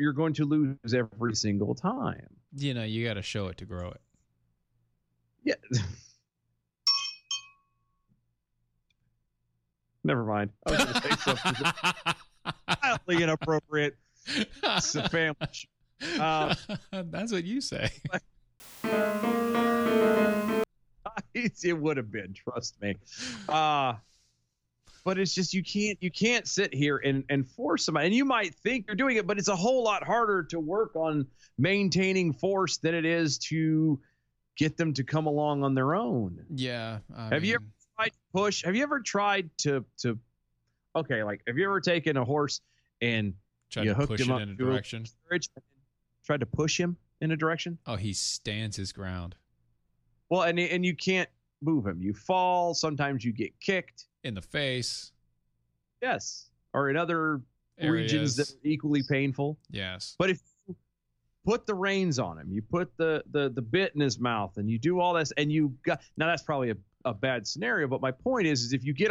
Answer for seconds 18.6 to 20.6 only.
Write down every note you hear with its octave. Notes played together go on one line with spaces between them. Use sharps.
A3
G#3
A#3
A#3
A3
G#3
G#3
A3